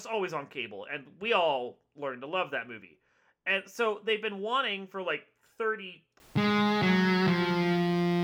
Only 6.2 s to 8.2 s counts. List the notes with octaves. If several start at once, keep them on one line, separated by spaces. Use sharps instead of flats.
G#3
F#3
F3